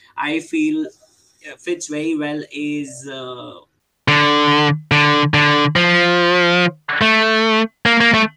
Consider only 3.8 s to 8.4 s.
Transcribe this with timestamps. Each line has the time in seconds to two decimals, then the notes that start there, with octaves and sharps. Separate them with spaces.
4.08 D3
4.92 D3
5.34 D3
5.76 F3
7.02 A3
7.86 A#3
8.01 A#3
8.14 A3